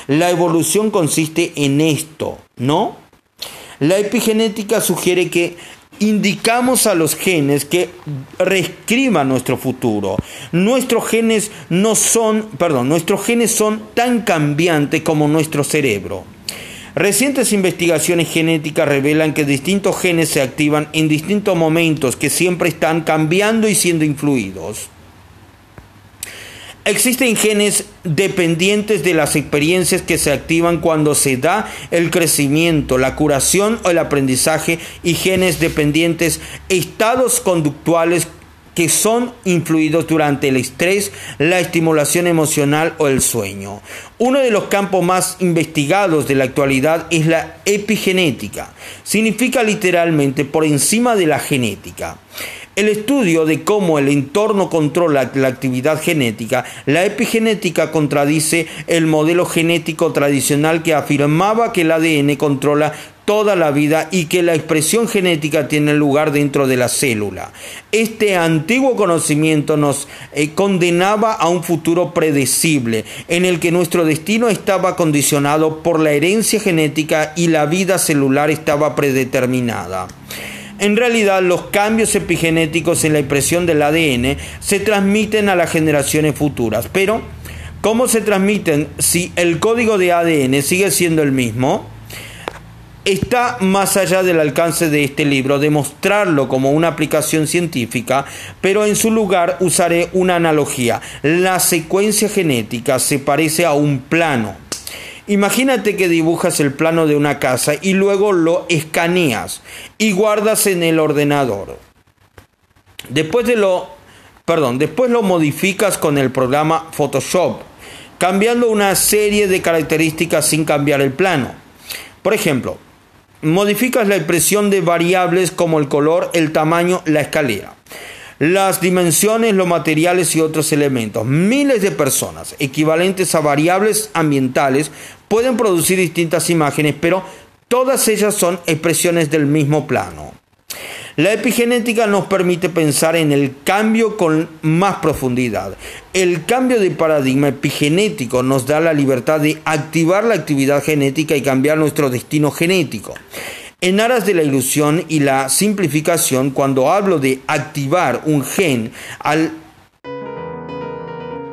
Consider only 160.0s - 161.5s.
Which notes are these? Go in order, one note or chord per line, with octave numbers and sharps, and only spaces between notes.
C#3 B4
G#3 A#4
E2 B4
B3
C#3 B4
G#3 A#4
E2
A#4
B3 B4
C#3 A#4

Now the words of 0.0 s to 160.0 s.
La evolución consiste en esto, ¿no? La epigenética sugiere que indicamos a los genes que reescriban nuestro futuro. Nuestros genes no son, perdón, nuestros genes son tan cambiantes como nuestro cerebro. Recientes investigaciones genéticas revelan que distintos genes se activan en distintos momentos que siempre están cambiando y siendo influidos. Existen genes dependientes de las experiencias que se activan cuando se da el crecimiento, la curación o el aprendizaje y genes dependientes estados conductuales que son influidos durante el estrés, la estimulación emocional o el sueño. Uno de los campos más investigados de la actualidad es la epigenética. Significa literalmente por encima de la genética. El estudio de cómo el entorno controla la actividad genética, la epigenética contradice el modelo genético tradicional que afirmaba que el ADN controla toda la vida y que la expresión genética tiene lugar dentro de la célula. Este antiguo conocimiento nos eh, condenaba a un futuro predecible, en el que nuestro destino estaba condicionado por la herencia genética y la vida celular estaba predeterminada. En realidad, los cambios epigenéticos en la impresión del ADN se transmiten a las generaciones futuras. Pero, ¿cómo se transmiten si el código de ADN sigue siendo el mismo? Está más allá del alcance de este libro demostrarlo como una aplicación científica, pero en su lugar usaré una analogía. La secuencia genética se parece a un plano Imagínate que dibujas el plano de una casa y luego lo escaneas y guardas en el ordenador. Después de lo, perdón, después lo modificas con el programa Photoshop, cambiando una serie de características sin cambiar el plano. Por ejemplo, modificas la expresión de variables como el color, el tamaño, la escalera las dimensiones, los materiales y otros elementos. Miles de personas equivalentes a variables ambientales pueden producir distintas imágenes, pero todas ellas son expresiones del mismo plano. La epigenética nos permite pensar en el cambio con más profundidad. El cambio de paradigma epigenético nos da la libertad de activar la actividad genética y cambiar nuestro destino genético. En aras de la ilusión y la simplificación, cuando hablo de activar un gen al